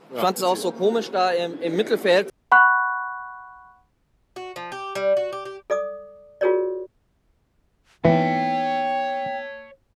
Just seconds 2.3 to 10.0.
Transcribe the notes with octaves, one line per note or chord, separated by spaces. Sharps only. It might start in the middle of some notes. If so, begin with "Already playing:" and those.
F#5 B5 C#6 F#6
F#4
F3
G4
G3
F#4
G4
G4
A4 D5 D6 D#6
F4 F#4 G#4 A#4 C#5 D5
E3 B3 D#4 C#5 G5 A5